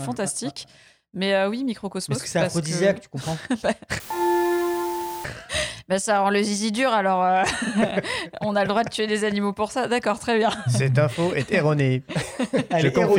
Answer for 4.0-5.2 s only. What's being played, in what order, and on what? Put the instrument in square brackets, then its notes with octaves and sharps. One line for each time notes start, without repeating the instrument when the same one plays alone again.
[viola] F4 [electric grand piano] A5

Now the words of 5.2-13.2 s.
Bah, ça rend le zizi dur, alors euh, on a le droit de tuer des animaux pour ça. D'accord, très bien. Cette info est erronée. Elle Je est confirme.